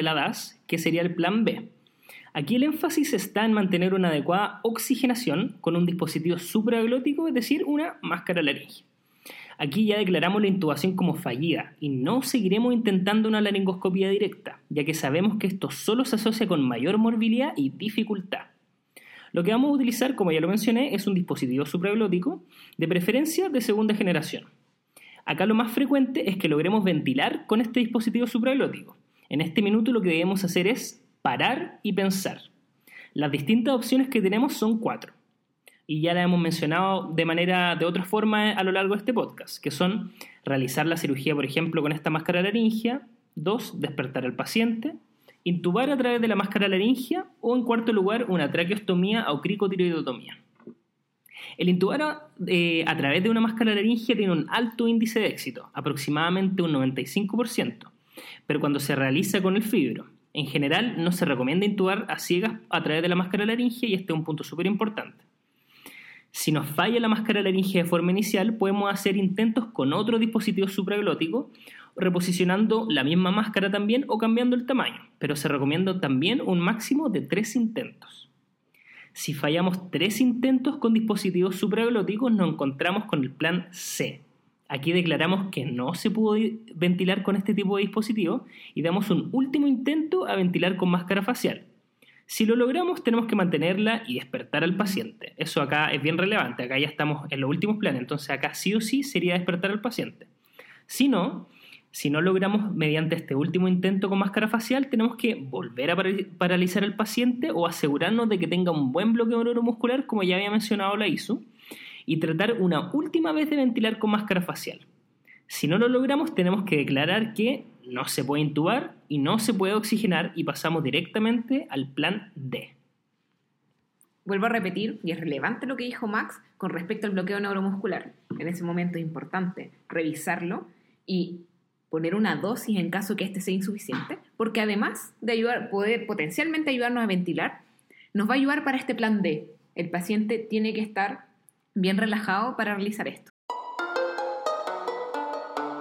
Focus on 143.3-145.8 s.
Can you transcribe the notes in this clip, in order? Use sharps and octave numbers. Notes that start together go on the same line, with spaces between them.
B5
F4
C5
G#5
D#5
F#3
B4
D4
D#5
D3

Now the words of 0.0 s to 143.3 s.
la DAS, que sería el plan B. Aquí el énfasis está en mantener una adecuada oxigenación con un dispositivo supraglótico, es decir, una máscara laringea. Aquí ya declaramos la intubación como fallida y no seguiremos intentando una laringoscopía directa, ya que sabemos que esto solo se asocia con mayor morbilidad y dificultad. Lo que vamos a utilizar, como ya lo mencioné, es un dispositivo supraglótico, de preferencia de segunda generación. Acá lo más frecuente es que logremos ventilar con este dispositivo supraglótico. En este minuto lo que debemos hacer es parar y pensar. Las distintas opciones que tenemos son cuatro. Y ya las hemos mencionado de manera, de otra forma a lo largo de este podcast, que son realizar la cirugía, por ejemplo, con esta máscara laringea, dos, despertar al paciente, intubar a través de la máscara laringea o, en cuarto lugar, una traqueostomía o cricotiroidotomía. El intubar eh, a través de una máscara laringea tiene un alto índice de éxito, aproximadamente un 95%, pero cuando se realiza con el fibro, en general, no se recomienda intubar a ciegas a través de la máscara laringea y este es un punto súper importante. Si nos falla la máscara laringea de forma inicial, podemos hacer intentos con otro dispositivo supraglótico, reposicionando la misma máscara también o cambiando el tamaño, pero se recomienda también un máximo de tres intentos. Si fallamos tres intentos con dispositivos supraglóticos, nos encontramos con el plan C, Aquí declaramos que no se pudo ventilar con este tipo de dispositivo y damos un último intento a ventilar con máscara facial. Si lo logramos, tenemos que mantenerla y despertar al paciente. Eso acá es bien relevante. Acá ya estamos en los últimos planes. Entonces, acá sí o sí sería despertar al paciente. Si no, si no logramos mediante este último intento con máscara facial, tenemos que volver a paralizar al paciente o asegurarnos de que tenga un buen bloqueo neuromuscular, como ya había mencionado la ISU y tratar una última vez de ventilar con máscara facial. Si no lo logramos, tenemos que declarar que no se puede intubar y no se puede oxigenar y pasamos directamente al plan D. Vuelvo a repetir, y es relevante lo que dijo Max con respecto al bloqueo neuromuscular. En ese momento es importante revisarlo y poner una dosis en caso que este sea insuficiente, porque además de ayudar, poder potencialmente ayudarnos a ventilar, nos va a ayudar para este plan D. El paciente tiene que estar bien relajado para realizar esto.